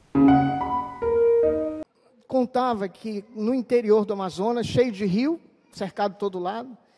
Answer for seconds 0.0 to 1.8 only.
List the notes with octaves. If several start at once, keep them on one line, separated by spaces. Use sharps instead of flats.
C#3
F#5
B5
A#4
D#4